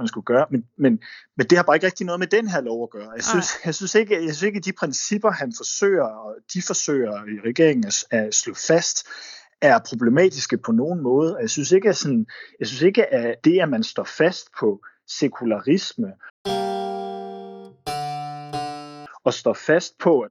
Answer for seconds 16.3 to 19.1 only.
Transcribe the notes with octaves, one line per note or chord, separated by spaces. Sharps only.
G3 A#3
D3 D5
D3